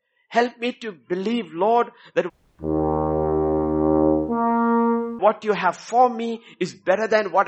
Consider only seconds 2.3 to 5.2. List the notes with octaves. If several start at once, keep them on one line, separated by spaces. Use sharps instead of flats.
D#2
A#3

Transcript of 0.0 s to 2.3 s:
Help me to believe, Lord, that